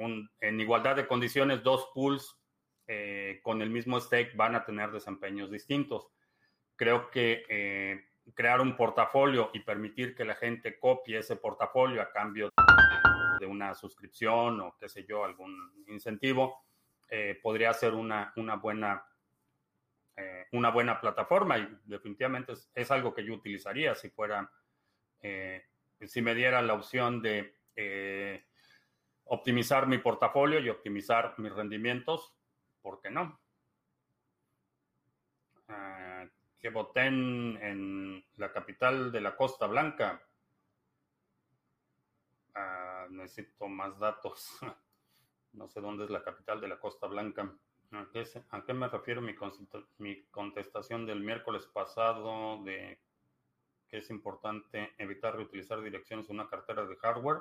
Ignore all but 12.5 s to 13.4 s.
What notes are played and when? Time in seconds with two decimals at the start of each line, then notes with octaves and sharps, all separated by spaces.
12.58 E6
12.68 F6
12.78 G6
13.05 F6